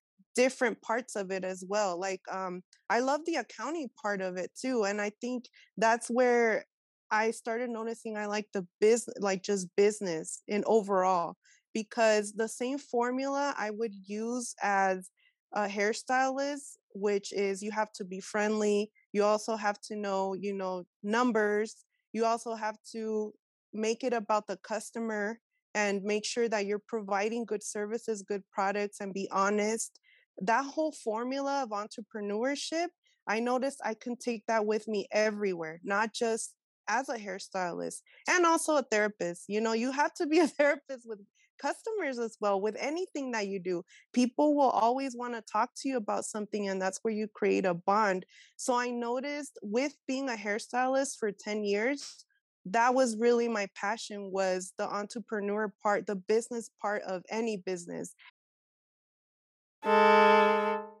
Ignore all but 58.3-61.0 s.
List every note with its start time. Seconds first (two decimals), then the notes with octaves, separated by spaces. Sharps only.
59.85 G#3 A4